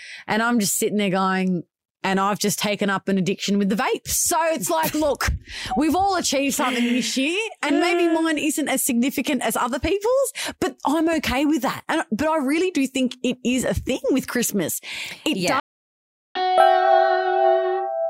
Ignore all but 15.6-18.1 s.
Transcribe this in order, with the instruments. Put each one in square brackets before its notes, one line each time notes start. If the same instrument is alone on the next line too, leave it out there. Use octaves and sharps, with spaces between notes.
[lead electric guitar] F#4
[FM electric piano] E5 G5